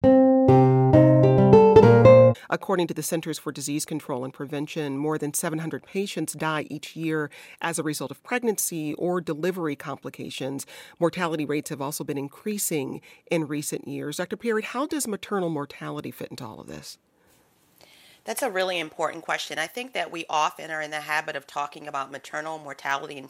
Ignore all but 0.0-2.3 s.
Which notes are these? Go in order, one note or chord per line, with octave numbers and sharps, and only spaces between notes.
C4
C3 G4
C3 D#4
G4
G3
A4
A4
A#2 A#4
C5